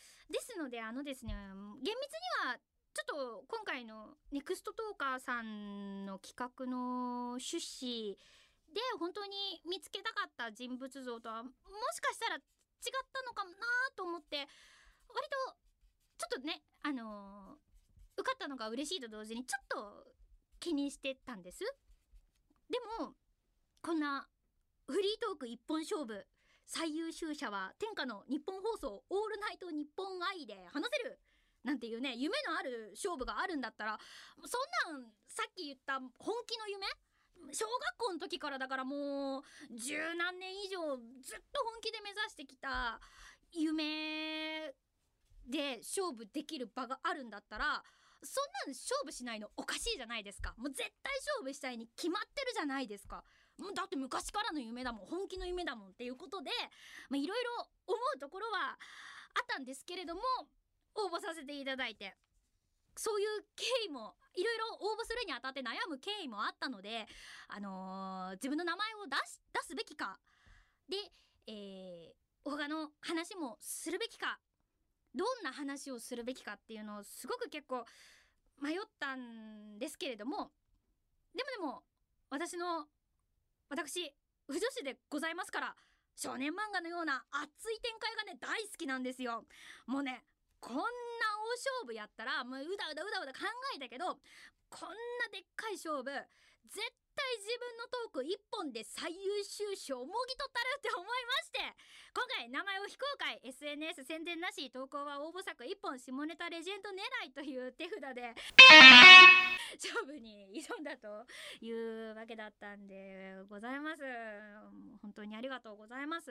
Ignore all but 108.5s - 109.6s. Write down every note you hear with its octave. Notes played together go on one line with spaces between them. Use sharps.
C5
D#4
C4
B3
F#4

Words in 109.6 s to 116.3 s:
勝負に挑んだというわけだったんでございます。本当にありがとうございます。